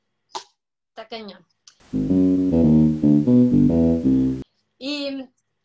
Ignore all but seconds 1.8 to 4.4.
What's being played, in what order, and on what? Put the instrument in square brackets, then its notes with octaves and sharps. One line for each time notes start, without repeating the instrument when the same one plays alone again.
[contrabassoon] G#1
F#2
F#2
E2
D#2
D2
B2
G1
E2
C2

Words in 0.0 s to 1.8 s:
Cañón.